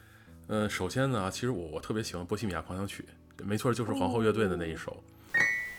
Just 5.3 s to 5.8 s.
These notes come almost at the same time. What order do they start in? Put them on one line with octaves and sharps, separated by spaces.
A#6 C#7 B6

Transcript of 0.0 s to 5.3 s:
嗯，首先呢，其实我我特别喜欢《波西米亚狂想曲》。没错，就是皇后乐队的那一首。